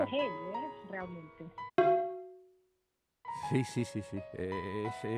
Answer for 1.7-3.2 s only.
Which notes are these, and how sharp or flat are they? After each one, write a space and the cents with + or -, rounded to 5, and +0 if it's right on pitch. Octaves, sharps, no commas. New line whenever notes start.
F#4 +0 F5 -35